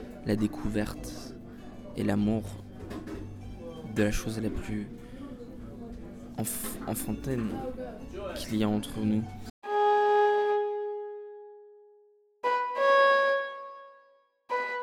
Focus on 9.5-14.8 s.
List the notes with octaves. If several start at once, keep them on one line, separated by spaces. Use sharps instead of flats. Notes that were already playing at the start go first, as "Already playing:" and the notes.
G#4
B4
C#5
B4